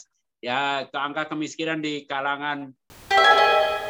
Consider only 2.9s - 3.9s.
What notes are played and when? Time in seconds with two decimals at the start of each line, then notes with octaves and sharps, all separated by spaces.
3.11 G4
3.17 E5
3.24 G#5
3.31 G#4
3.38 D#5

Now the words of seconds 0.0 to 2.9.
ya angka kemiskinan di kalangan